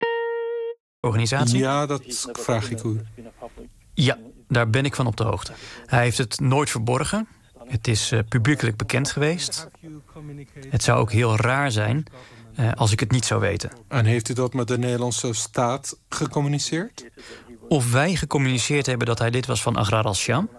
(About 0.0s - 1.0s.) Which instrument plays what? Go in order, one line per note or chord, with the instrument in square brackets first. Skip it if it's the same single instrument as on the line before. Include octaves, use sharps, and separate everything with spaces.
[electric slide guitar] A#4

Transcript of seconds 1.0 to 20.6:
organisatie? Ja, dat vraag ik u. Ja, daar ben ik van op de hoogte. Hij heeft het nooit verborgen. Het is uh, publiekelijk bekend geweest. Het zou ook heel raar zijn uh, als ik het niet zou weten. En heeft u dat met de Nederlandse staat gecommuniceerd? Of wij gecommuniceerd hebben dat hij lid was van Agrar al-Sham?